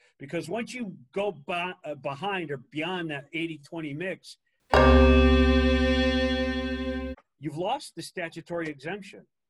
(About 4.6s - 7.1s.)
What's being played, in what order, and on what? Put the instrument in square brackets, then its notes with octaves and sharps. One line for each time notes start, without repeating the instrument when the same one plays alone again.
[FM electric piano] C#2 [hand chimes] B3 G4 D6 [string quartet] C4 [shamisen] C5 D#5 A#5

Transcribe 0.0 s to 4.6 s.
because once you go by, uh, behind or beyond that 80 20 mix,